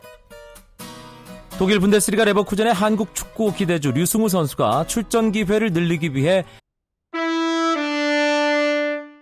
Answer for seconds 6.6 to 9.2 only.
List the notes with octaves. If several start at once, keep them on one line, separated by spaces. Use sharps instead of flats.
E4
D4